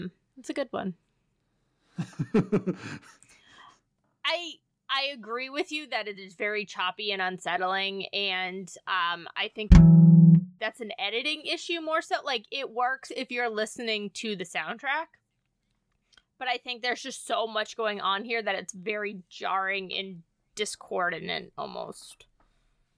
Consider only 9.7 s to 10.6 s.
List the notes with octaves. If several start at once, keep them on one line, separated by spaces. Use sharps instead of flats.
E3 F#3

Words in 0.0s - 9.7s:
It's a good one. I I agree with you that it is very choppy and unsettling, and um, I think